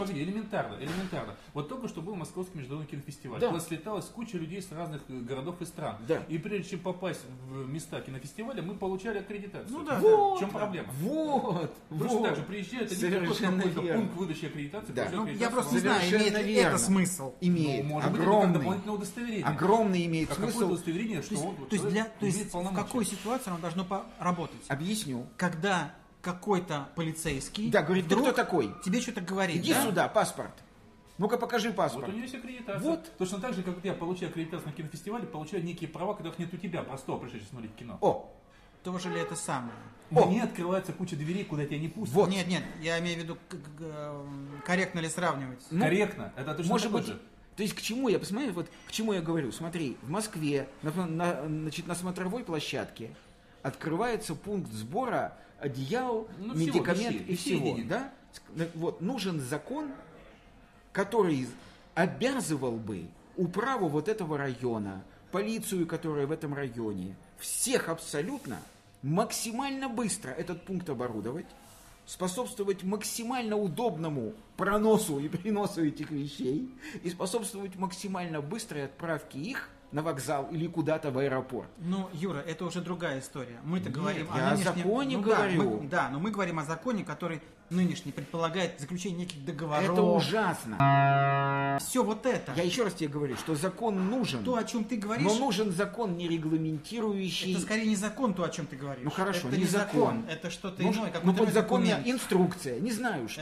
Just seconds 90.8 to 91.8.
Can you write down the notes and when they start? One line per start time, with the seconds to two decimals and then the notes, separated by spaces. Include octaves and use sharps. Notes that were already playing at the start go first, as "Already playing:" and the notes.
Already playing: C#3